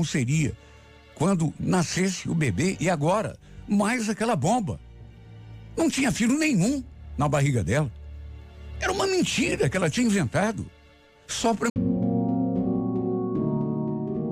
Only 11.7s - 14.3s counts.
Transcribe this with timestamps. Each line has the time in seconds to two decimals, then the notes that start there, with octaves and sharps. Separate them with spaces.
11.76 A#2 F#3 A#3 C4
12.02 A#3
12.29 C4
12.56 A#2 G3 A#3 F#4
12.96 F#4
13.35 D3 A3 D#4
13.61 D#4
13.88 F#4
14.07 G4
14.15 D#3 G3 A#3 F#4